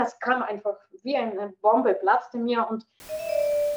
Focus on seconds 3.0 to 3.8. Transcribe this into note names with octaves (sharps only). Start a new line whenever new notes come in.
D#5
E5
D5
D5